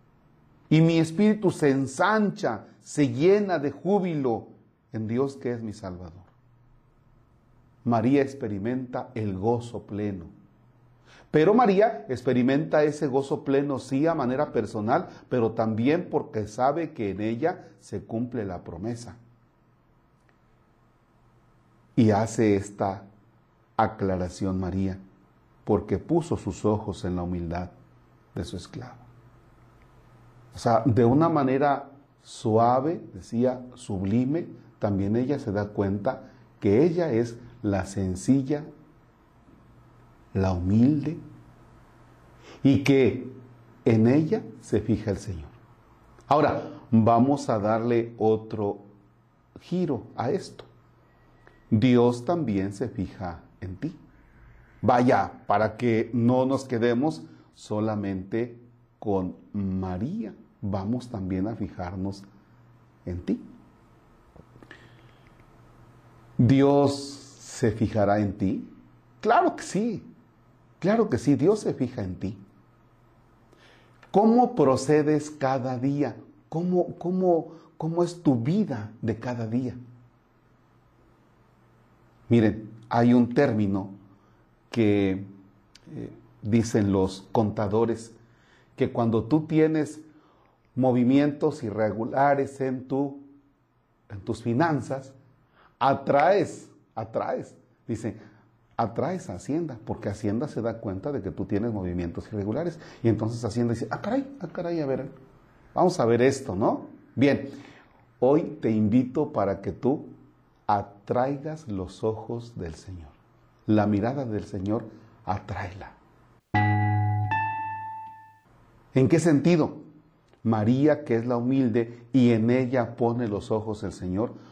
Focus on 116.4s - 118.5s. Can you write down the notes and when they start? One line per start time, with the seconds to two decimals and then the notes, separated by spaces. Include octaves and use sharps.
116.54 G#2 F#5 G#5 B6
117.31 A5